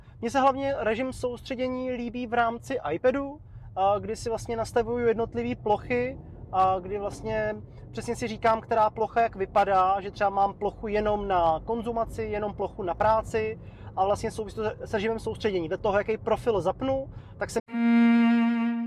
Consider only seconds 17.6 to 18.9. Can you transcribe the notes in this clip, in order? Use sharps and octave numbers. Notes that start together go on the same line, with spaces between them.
A#3